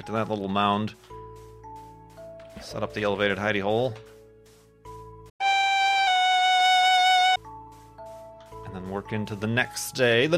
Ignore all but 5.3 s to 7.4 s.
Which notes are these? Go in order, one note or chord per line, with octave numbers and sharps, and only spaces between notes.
G5
F#5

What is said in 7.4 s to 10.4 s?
and then work into the next day. The